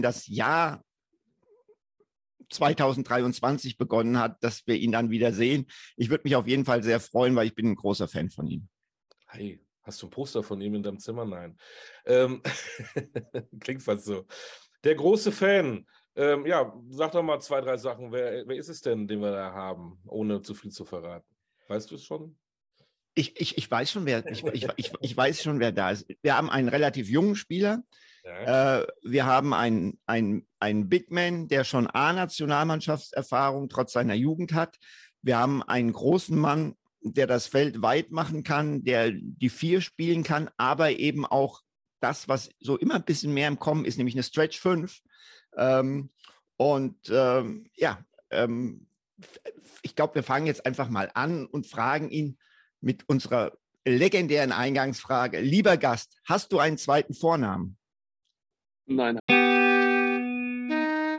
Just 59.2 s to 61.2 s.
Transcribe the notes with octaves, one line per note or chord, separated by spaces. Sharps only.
B3 G4
D#4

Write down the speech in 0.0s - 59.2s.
das Jahr 2023 begonnen hat, dass wir ihn dann wieder sehen. Ich würde mich auf jeden Fall sehr freuen, weil ich bin ein großer Fan von ihm. Hey, hast du ein Poster von ihm in deinem Zimmer? Nein. Ähm, klingt fast so. Der große Fan. Ähm, ja, sag doch mal zwei, drei Sachen. Wer, wer ist es denn, den wir da haben, ohne zu viel zu verraten? Weißt du es schon? Ich, ich, ich weiß schon, wer ich, ich, ich, ich weiß schon, wer da ist. Wir haben einen relativ jungen Spieler. Ja. Äh, wir haben einen, einen, einen Big Man, der schon A-Nationalmannschaftserfahrung trotz seiner Jugend hat. Wir haben einen großen Mann, der das Feld weit machen kann, der die vier spielen kann, aber eben auch das, was so immer ein bisschen mehr im Kommen ist, nämlich eine Stretch 5. Ähm, und ähm, ja, ähm, ich glaube, wir fangen jetzt einfach mal an und fragen ihn mit unserer legendären Eingangsfrage. Lieber Gast, hast du einen zweiten Vornamen? Nein,